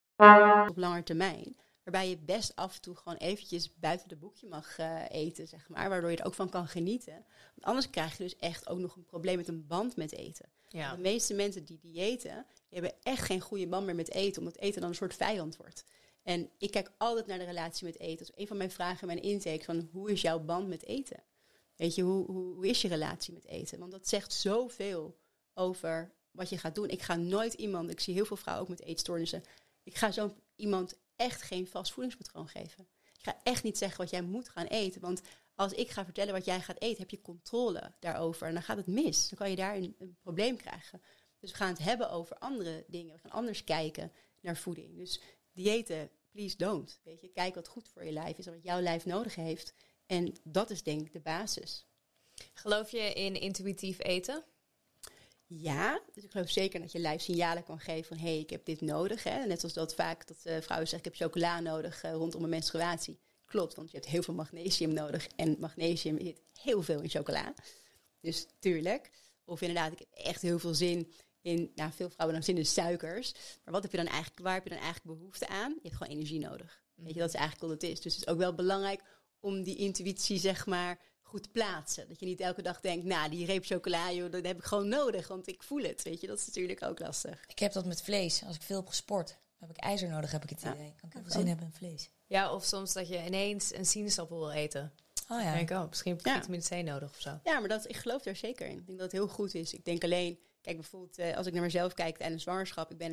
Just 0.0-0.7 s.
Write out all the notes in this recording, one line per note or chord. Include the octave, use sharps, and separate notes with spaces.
G#3